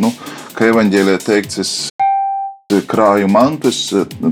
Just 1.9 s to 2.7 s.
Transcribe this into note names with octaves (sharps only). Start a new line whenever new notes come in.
G5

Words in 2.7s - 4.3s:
krāju mantu, es eh,